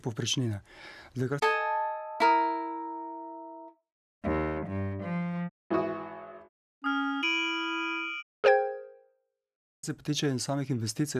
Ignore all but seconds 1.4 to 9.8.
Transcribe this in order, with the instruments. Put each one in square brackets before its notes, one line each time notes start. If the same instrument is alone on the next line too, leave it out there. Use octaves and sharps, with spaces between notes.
[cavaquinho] A4 D#5 G#5 A5
E4 A#4 D#6
[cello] D#2
G2
F3
[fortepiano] G#1 E3 E4 F#4 D#6
[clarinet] C#4 [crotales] D#6 F6
[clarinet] E4 [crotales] D7 D#7 F#7
[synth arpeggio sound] G#4 A#4 C5 G5 G#6